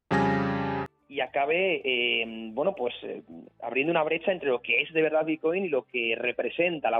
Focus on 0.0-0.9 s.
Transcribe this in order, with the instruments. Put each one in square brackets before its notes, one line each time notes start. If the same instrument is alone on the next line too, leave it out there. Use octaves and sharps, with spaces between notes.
[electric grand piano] F2 C#3 G3 G#5 A#6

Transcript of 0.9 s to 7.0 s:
y acabe, eh, bueno, pues abriendo una brecha entre lo que es de verdad Bitcoin y lo que representa la